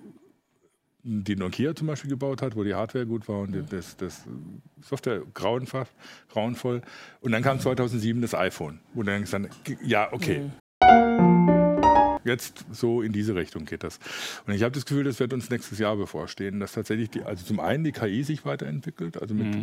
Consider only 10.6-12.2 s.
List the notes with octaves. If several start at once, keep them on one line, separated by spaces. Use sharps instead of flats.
F#5
A#3 F5
F3
D4
D4
A#5
G#5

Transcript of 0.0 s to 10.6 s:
die Nokia zum Beispiel gebaut hat, wo die Hardware gut war und das, das Software grauenvoll, grauenvoll. Und dann kam 2007 das iPhone, wo dann gesagt ja, okay, mhm.